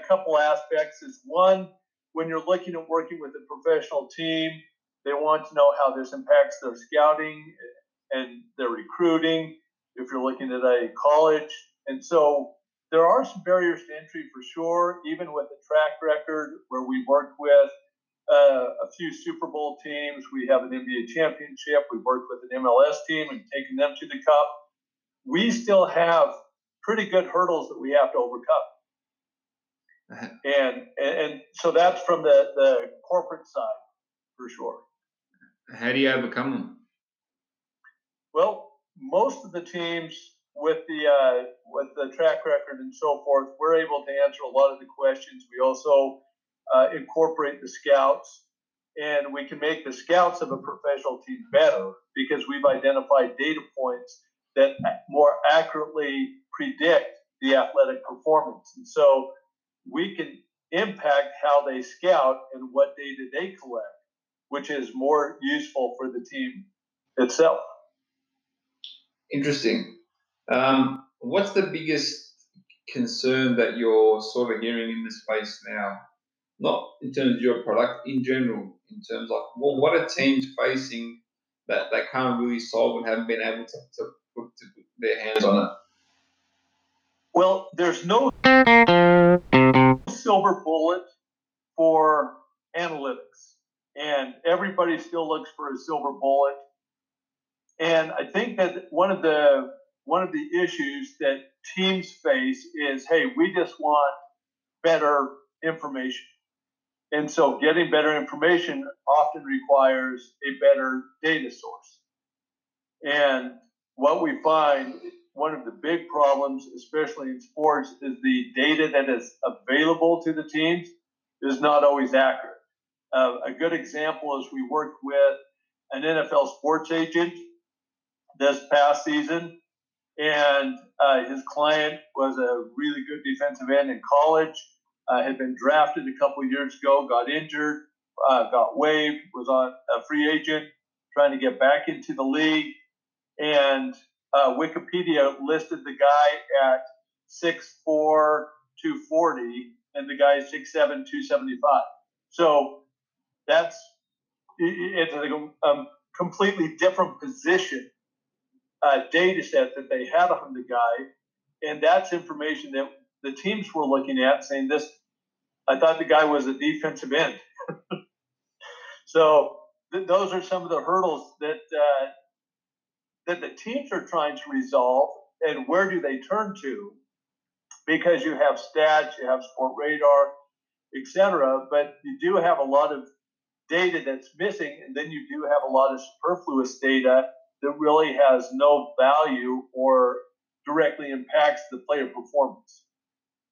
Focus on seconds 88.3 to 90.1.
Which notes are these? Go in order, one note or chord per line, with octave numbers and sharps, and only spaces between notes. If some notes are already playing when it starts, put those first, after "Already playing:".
C4
A#3
F3
C3
C3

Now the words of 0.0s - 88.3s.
couple aspects. Is one, when you're looking at working with a professional team, they want to know how this impacts their scouting and their recruiting. If you're looking at a college, and so there are some barriers to entry for sure, even with a track record where we worked with uh, a few Super Bowl teams. We have an NBA championship. We've worked with an MLS team and taken them to the cup we still have pretty good hurdles that we have to overcome. Uh-huh. And, and and so that's from the, the corporate side for sure. How do you overcome them? Well, most of the teams with the uh, with the track record and so forth, we're able to answer a lot of the questions. We also uh, incorporate the scouts, and we can make the scouts of a professional team better because we've identified data points that more accurately predict the athletic performance. And so we can impact how they scout and what data they collect, which is more useful for the team itself. Interesting. Um, what's the biggest concern that you're sort of hearing in this space now? Not in terms of your product, in general, in terms of well, what are teams facing that they can't really solve and haven't been able to, to, put, their hands on it? Well, there's no